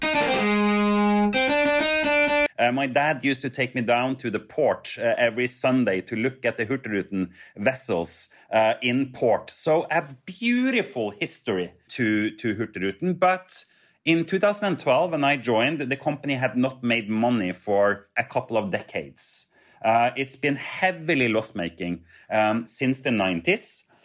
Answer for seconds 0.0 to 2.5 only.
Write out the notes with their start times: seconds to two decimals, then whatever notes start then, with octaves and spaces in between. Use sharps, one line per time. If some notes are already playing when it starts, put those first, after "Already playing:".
0.03 D#4
0.15 D4
0.21 A#3
0.27 C4
0.34 G3
0.38 G#3
1.34 C4
1.49 D4
1.66 D4
1.80 D#4
2.05 D4
2.28 D4